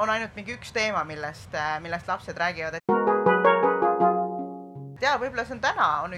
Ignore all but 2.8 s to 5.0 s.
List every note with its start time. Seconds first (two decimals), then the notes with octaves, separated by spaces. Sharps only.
2.89 G#3 B3 F#4 A#4
3.07 G#4 B4
3.26 F#3 G#4 B4
3.45 A#4 C#5
3.63 C#4 G#4 B4
3.82 F4 G#4
4.00 F#3 F4 G#4
4.39 C#4
4.75 C#3